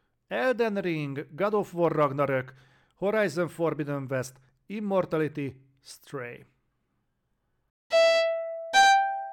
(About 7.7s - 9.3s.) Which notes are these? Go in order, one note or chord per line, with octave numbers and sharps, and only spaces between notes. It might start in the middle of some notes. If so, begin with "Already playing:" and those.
E5
G5